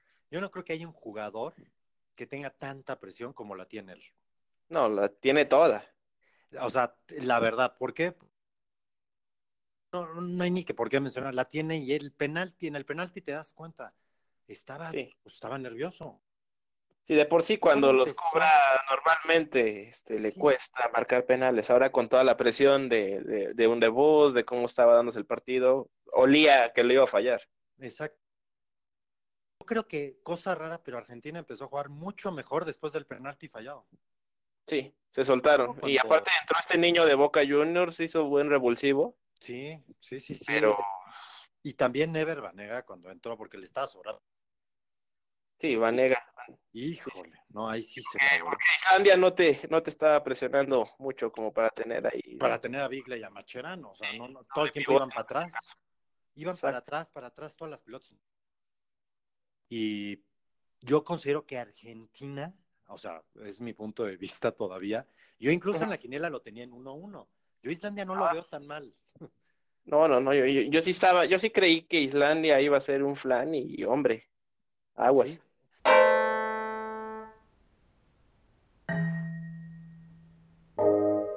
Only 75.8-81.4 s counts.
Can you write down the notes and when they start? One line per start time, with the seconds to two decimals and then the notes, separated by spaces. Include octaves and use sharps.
75.85 B2 A3 A#4 C5
78.89 E3 A#6
80.79 G#2 G#4 A#4 C5 D5 D#5